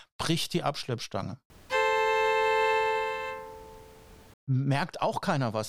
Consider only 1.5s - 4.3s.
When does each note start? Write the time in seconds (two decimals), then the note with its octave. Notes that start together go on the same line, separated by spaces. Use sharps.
1.70 A4 C5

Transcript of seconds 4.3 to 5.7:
Merkt auch keiner was.